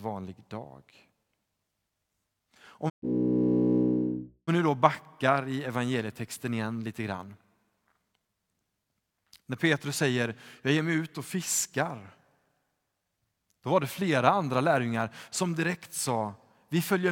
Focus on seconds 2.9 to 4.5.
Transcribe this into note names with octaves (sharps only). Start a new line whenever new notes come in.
B1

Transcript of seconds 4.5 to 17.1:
vi nu då backar i evangelietexten igen lite grann. När Petrus säger, jag ger mig ut och fiskar. Då var det flera andra lärjungar som direkt sa, vi följer